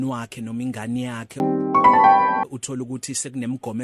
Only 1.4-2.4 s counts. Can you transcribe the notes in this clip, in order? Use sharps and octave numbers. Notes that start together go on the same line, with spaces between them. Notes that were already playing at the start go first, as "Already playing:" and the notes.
Already playing: D#3 G3 C4
C#6
B5
A5
G5